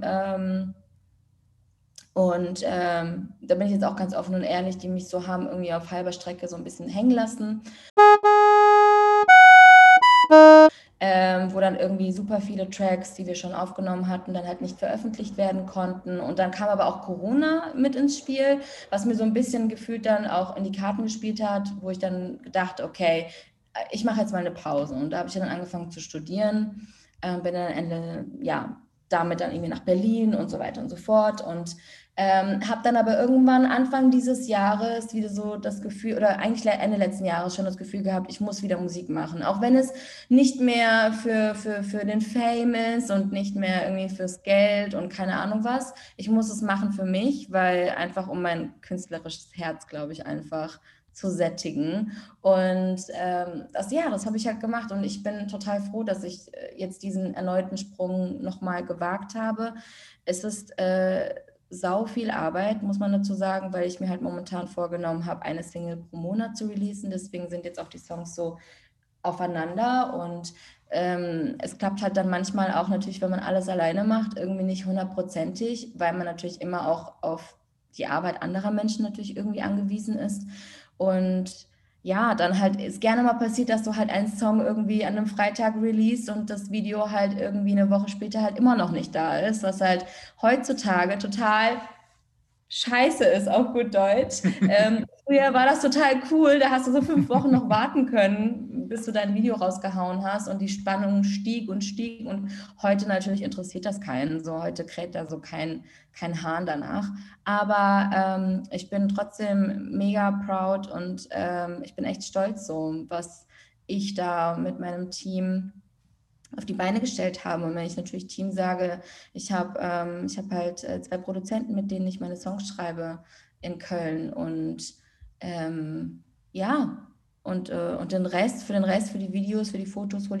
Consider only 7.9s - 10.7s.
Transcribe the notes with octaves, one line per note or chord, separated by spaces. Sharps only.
G#4
G#4
F#5
B5
D#4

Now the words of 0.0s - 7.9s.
Ähm, und ähm, da bin ich jetzt auch ganz offen und ehrlich, die mich so haben irgendwie auf halber Strecke so ein bisschen hängen lassen,